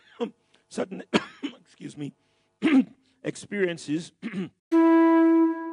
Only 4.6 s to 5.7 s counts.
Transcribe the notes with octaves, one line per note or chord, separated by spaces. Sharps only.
E4